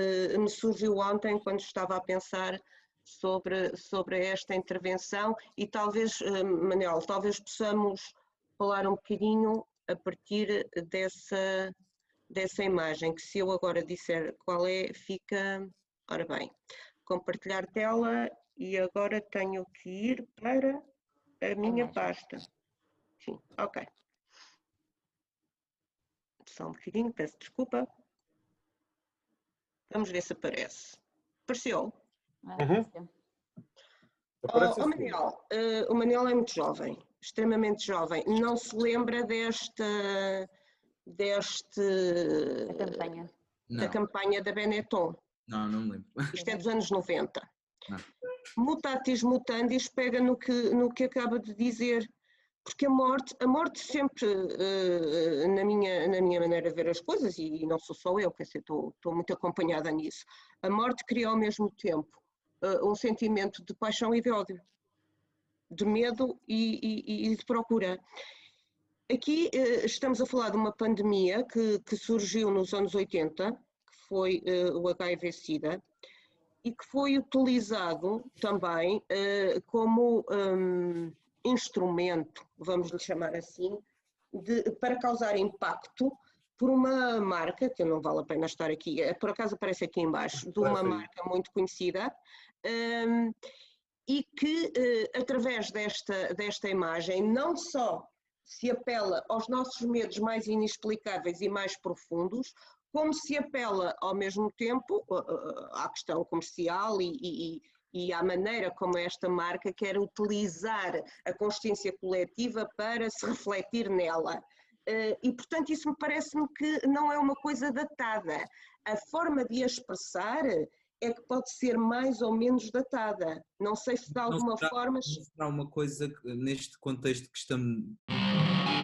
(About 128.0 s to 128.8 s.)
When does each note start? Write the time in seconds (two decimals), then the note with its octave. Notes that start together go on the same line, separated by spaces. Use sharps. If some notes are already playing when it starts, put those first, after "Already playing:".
128.09 C3 G3
128.33 A2 D#3
128.45 F#3 E4
128.66 D3 G#5